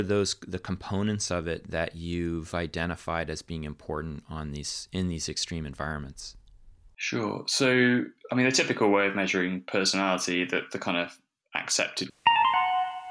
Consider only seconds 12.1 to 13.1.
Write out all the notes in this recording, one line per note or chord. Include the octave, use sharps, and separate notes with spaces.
A#5
A5
C6
F#5